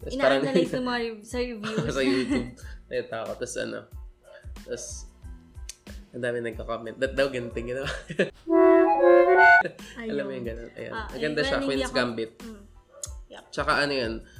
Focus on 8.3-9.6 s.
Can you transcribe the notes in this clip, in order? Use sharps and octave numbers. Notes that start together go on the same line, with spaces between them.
E4 F#4
G#5
F4 C5 C#5
F#4 F5
F5 F#5 A5 F#6